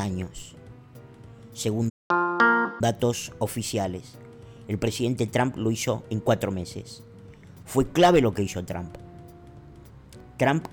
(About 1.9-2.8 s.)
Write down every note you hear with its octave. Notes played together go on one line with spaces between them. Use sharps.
F3
A#3